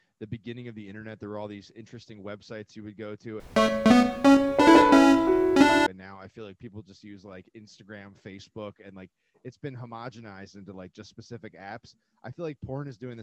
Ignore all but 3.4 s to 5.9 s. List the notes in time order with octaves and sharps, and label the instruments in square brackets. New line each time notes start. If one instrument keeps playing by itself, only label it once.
[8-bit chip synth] A3 [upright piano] C#5
[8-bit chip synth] A3
B3
[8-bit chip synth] C#4 [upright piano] C#5
[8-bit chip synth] D4 [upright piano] B4
[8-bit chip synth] E4 [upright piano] A4
[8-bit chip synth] D4 [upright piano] B4
[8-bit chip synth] C#4 [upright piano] E4
[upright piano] F#4
[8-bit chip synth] C#4
[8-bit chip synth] D4 [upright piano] F#4
[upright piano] E4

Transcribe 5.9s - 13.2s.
and now i feel like people just use like instagram facebook and like it's been homogenized into like just specific apps i feel like porn is doing the